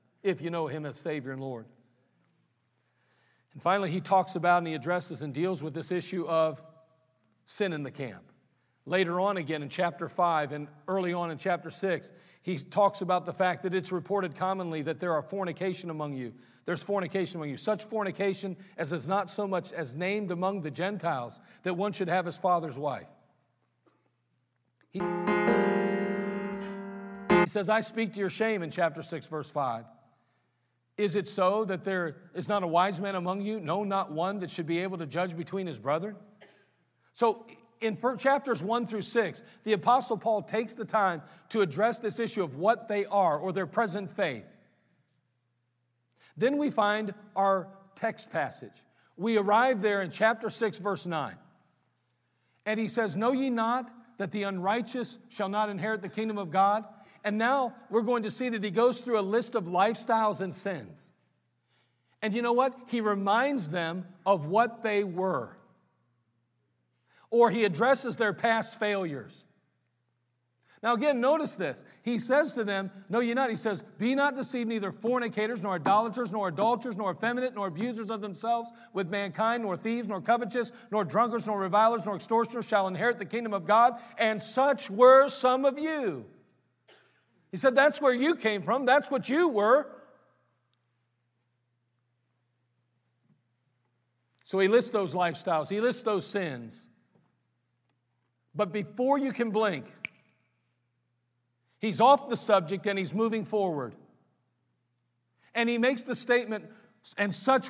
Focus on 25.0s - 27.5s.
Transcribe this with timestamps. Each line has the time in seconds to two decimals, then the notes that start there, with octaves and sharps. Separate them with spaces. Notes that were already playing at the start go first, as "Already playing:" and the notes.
Already playing: F3 G#3
25.27 F3 G#3
25.47 G3 A#3
27.30 F3 G#3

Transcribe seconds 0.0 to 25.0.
If you know Him as Savior and Lord. And finally, he talks about and he addresses and deals with this issue of sin in the camp. Later on, again in chapter 5 and early on in chapter 6, he talks about the fact that it's reported commonly that there are fornication among you. There's fornication among you. Such fornication as is not so much as named among the Gentiles that one should have his father's wife. He